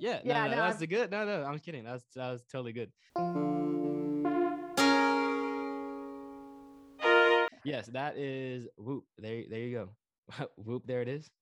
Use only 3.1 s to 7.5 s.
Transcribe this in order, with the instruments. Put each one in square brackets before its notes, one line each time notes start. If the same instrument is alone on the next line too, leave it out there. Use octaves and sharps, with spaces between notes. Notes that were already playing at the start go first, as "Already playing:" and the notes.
[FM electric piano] F3 F4
[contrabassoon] D3
D3
[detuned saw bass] F4
[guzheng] C#4 G#4 A#4
[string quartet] F4 A#4 D#5